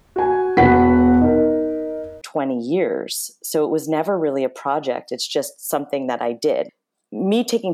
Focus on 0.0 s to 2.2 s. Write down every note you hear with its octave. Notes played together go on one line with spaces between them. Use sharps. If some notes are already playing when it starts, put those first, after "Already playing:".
F#4 G#5
E1 B3 F#4 B4 F#5 B6
D#4 A#4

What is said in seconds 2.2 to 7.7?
20 years. So it was never really a project. It's just something that I did. Me taking